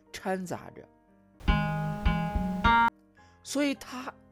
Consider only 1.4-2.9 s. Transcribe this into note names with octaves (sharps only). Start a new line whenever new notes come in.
D#3 G#3
E3 G#3
F#3
G3 A#3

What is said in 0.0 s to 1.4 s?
掺杂着。